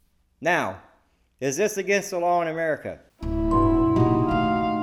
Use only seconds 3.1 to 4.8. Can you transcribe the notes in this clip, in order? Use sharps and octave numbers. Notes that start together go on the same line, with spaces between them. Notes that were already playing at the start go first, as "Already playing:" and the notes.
D1 E4
G2 B2 C6
A#2 C#3 D#4 F#4 G4
D#3 A3 F5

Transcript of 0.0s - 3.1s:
Now, is this against the law in America?